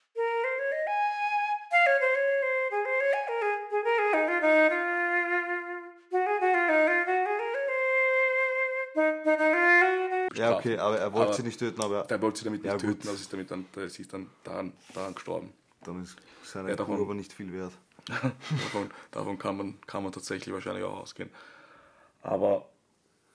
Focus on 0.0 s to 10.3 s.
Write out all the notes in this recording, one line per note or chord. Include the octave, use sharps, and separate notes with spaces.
A#4
C5
C#5
D#5
G#5
F5
C#5
C5
C#5
C5
G#4
C5
C#5
G#5
A#4
G#4
G#4
A#4
G#4
D#4
F4
D#4
F4
F#4
G#4
F#4
F4
D#4
F4
F#4
G#4
A#4
C#5
C5
D#4
D#4
D#4
F4
F#4
F#4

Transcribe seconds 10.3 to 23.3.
Ja, bestrafen. okay, aber er wollte sie nicht töten, aber Er wollte sie damit nicht Ja, gut. töten, aber sie ist, damit dann, sie ist dann daran, daran gestorben. dann ist seine Ja, Kuh davon- aber nicht viel wert. davon davon kann, man, kann man tatsächlich wahrscheinlich auch ausgehen. Aber